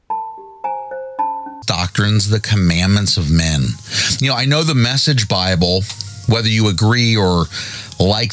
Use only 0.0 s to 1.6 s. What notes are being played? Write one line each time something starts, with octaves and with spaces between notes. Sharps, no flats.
A#4 A5 B5
G4
C5 G#5 A#5
C5
C#4 A5 B5
C#4